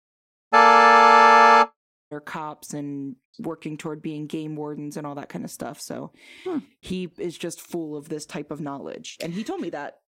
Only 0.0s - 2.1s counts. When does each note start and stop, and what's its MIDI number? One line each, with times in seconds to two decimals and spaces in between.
0.53 1.62 58
0.53 1.62 69
0.53 1.62 74
0.53 1.62 77
0.53 1.62 80
0.53 1.62 81